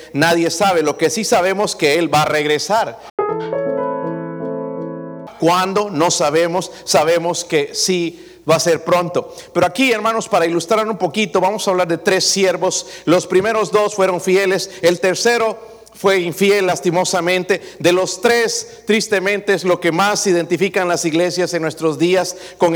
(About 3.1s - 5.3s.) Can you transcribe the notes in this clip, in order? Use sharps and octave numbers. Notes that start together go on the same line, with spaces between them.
G#4
E3 A4
C#5
A3 C4
B4
E3
A3 C4
E3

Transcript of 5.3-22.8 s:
Cuando no sabemos, sabemos que sí va a ser pronto. Pero aquí, hermanos, para ilustrar un poquito, vamos a hablar de tres siervos. Los primeros dos fueron fieles, el tercero fue infiel lastimosamente. De los tres, tristemente, es lo que más identifican las iglesias en nuestros días con